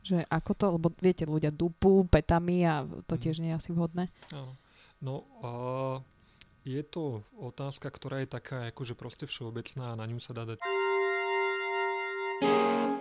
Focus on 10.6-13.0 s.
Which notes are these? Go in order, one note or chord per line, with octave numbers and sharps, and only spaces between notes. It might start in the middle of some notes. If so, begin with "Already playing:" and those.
G4 F5 A#5 C6
D#3 A#3 C#4 G#4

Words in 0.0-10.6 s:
Že ako to, lebo viete, ľudia dupú, petami a to Mhm. tiež nie je asi vhodné. Áno. No a je to otázka, ktorá je taká akože proste všeobecná a na ňu sa dá dať